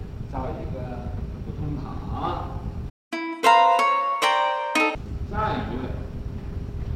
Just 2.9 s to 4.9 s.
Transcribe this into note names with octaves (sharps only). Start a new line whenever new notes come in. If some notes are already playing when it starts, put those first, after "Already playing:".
E4
B4 C5 F5 A#5
C#5
C5 D5 G5 A#5
D#4 A4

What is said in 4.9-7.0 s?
赞曰：